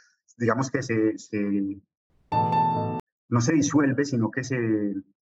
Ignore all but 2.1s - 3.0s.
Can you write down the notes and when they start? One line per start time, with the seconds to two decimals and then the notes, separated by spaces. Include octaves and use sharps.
2.32 E2 B2 A3 A5
2.52 A5
2.74 B2 A3